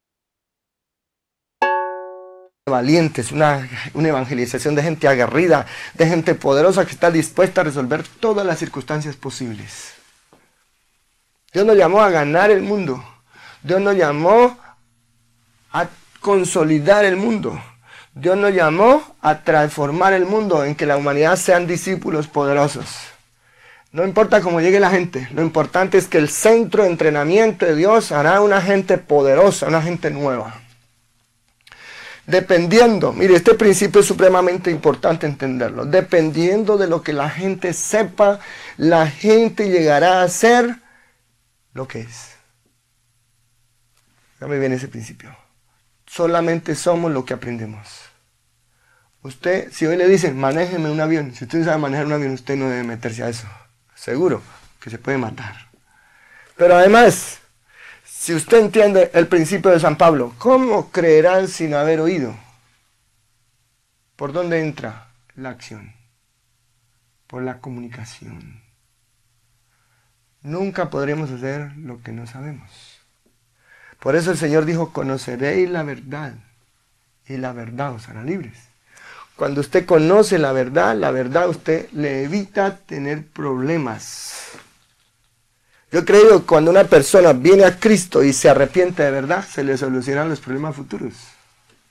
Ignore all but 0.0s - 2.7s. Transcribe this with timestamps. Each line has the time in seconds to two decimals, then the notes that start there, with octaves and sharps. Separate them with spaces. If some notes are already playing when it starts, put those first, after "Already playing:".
1.62 F#4 C#5 A5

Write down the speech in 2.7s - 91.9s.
valientes, una, una, evangelización de gente aguerrida, de gente poderosa que está dispuesta a resolver todas las circunstancias posibles. Dios nos llamó a ganar el mundo. Dios nos llamó a consolidar el mundo. Dios nos llamó a transformar el mundo en que la humanidad sean discípulos poderosos. No importa cómo llegue la gente, lo importante es que el centro de entrenamiento de Dios hará una gente poderosa, una gente nueva. Dependiendo, mire, este principio es supremamente importante entenderlo. Dependiendo de lo que la gente sepa, la gente llegará a ser lo que es. Dame bien ese principio. Solamente somos lo que aprendemos. Usted, si hoy le dicen, manéjeme un avión, si usted sabe manejar un avión, usted no debe meterse a eso. Seguro que se puede matar. Pero además, si usted entiende el principio de San Pablo, ¿cómo creerán sin haber oído? ¿Por dónde entra la acción? Por la comunicación. Nunca podremos hacer lo que no sabemos. Por eso el Señor dijo, conoceréis la verdad y la verdad os hará libres. Cuando usted conoce la verdad, la verdad usted le evita tener problemas. Yo creo que cuando una persona viene a Cristo y se arrepiente de verdad, se le solucionan los problemas futuros.